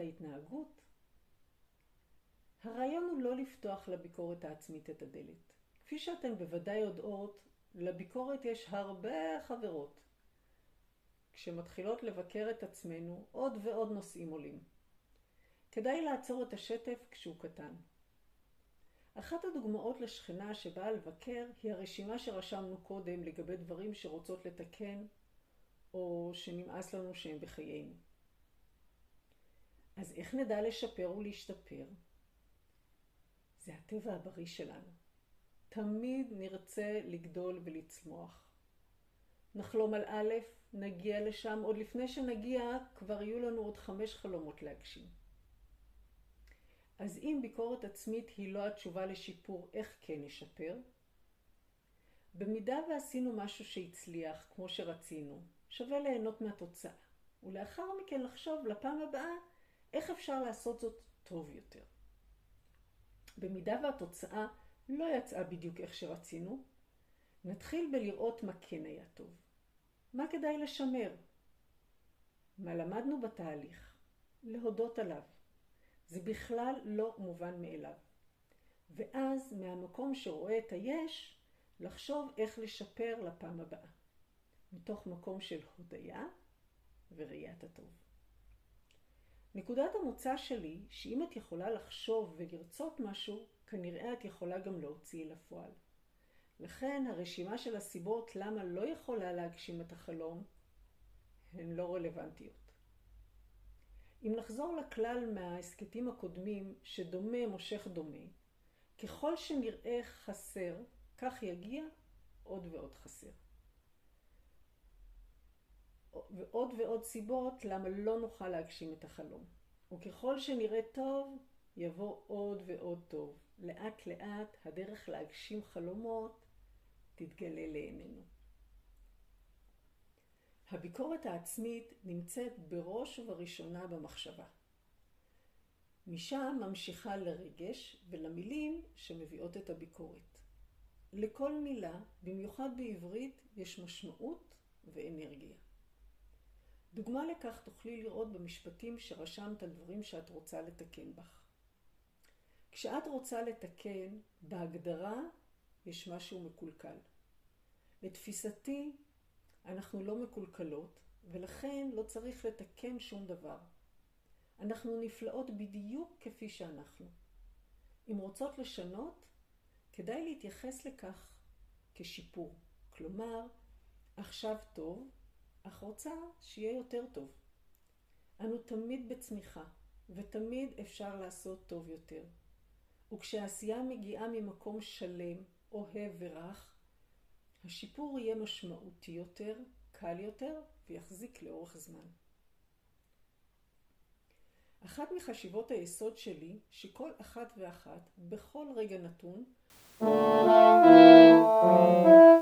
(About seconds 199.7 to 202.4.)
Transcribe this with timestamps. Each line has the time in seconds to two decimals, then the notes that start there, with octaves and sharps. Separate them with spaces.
200.01 A#2 D3 A3
200.43 A3 F4
200.82 E3 A#3 E4
201.25 A3
201.62 F3 F#3
202.04 E4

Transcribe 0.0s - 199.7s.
ההתנהגות? הרעיון הוא לא לפתוח לביקורת העצמית את הדלת. כפי שאתן בוודאי יודעות, לביקורת יש הרבה חברות. כשמתחילות לבקר את עצמנו, עוד ועוד נושאים עולים. כדאי לעצור את השטף כשהוא קטן. אחת הדוגמאות לשכנה שבאה לבקר היא הרשימה שרשמנו קודם לגבי דברים שרוצות לתקן או שנמאס לנו שהם בחיינו. אז איך נדע לשפר ולהשתפר? זה הטבע הבריא שלנו. תמיד נרצה לגדול ולצמוח. נחלום על א', נגיע לשם, עוד לפני שנגיע כבר יהיו לנו עוד חמש חלומות להגשים. אז אם ביקורת עצמית היא לא התשובה לשיפור, איך כן נשפר? במידה ועשינו משהו שהצליח כמו שרצינו, שווה ליהנות מהתוצאה, ולאחר מכן לחשוב לפעם הבאה איך אפשר לעשות זאת טוב יותר. במידה והתוצאה לא יצאה בדיוק איך שרצינו, נתחיל בלראות מה כן היה טוב. מה כדאי לשמר? מה למדנו בתהליך? להודות עליו. זה בכלל לא מובן מאליו. ואז מהמקום שרואה את היש, לחשוב איך לשפר לפעם הבאה. מתוך מקום של הודיה וראיית הטוב. נקודת המוצא שלי, שאם את יכולה לחשוב ולרצות משהו, כנראה את יכולה גם להוציא לפועל. לכן הרשימה של הסיבות למה לא יכולה להגשים את החלום, הן לא רלוונטיות. אם נחזור לכלל מההסכתים הקודמים, שדומה מושך דומה, ככל שנראה חסר, כך יגיע עוד ועוד חסר. ועוד ועוד סיבות למה לא נוכל להגשים את החלום. וככל שנראה טוב, יבוא עוד ועוד טוב. לאט לאט הדרך להגשים חלומות תתגלה לעינינו. הביקורת העצמית נמצאת בראש ובראשונה במחשבה. משם ממשיכה לרגש ולמילים שמביאות את הביקורת. לכל מילה, במיוחד בעברית, יש משמעות ואנרגיה. דוגמה לכך תוכלי לראות במשפטים שרשמת על דברים שאת רוצה לתקן בך. כשאת רוצה לתקן, בהגדרה יש משהו מקולקל. לתפיסתי, אנחנו לא מקולקלות, ולכן לא צריך לתקן שום דבר. אנחנו נפלאות בדיוק כפי שאנחנו. אם רוצות לשנות, כדאי להתייחס לכך כשיפור. כלומר, עכשיו טוב, אך רוצה שיהיה יותר טוב. אנו תמיד בצמיחה, ותמיד אפשר לעשות טוב יותר. וכשהעשייה מגיעה ממקום שלם, אוהב ורך, השיפור יהיה משמעותי יותר, קל יותר, ויחזיק לאורך זמן. אחת מחשיבות היסוד שלי, שכל אחת ואחת, בכל רגע נתון,